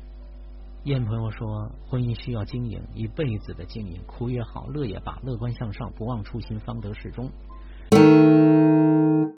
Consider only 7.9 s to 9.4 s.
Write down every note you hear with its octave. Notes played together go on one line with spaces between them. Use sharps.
D#3 A3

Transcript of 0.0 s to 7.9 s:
燕朋友说，婚姻需要经营，一辈子的经营，苦也好，乐也罢，乐观向上，不忘初心，方得始终。